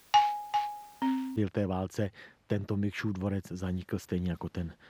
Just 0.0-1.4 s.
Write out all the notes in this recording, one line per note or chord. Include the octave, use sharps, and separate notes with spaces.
G#5
G#5
C4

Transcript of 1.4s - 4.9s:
leté válce tento Mikšův dvorec zanikl stejně jako ten